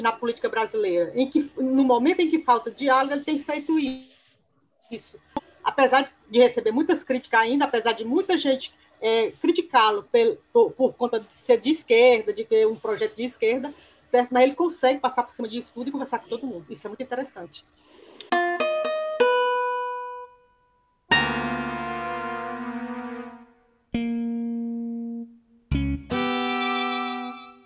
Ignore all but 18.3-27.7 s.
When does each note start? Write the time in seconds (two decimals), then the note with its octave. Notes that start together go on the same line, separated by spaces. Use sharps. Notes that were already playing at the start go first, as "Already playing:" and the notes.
18.32 F4
18.60 D#5
18.85 D#5
19.20 B4
21.11 D2 A#3 B3 F4 A#5
23.94 A#3
25.71 C#2 C#4
26.11 B3 G4 D6 E6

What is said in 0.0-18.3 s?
na política brasileira, em que no momento em que falta diálogo, ele tem feito isso. Apesar de receber muitas críticas ainda, apesar de muita gente é, criticá-lo por, por, conta de ser de esquerda, de ter um projeto de esquerda, certo? Mas ele consegue passar por cima disso tudo e conversar com todo mundo. Isso é muito interessante.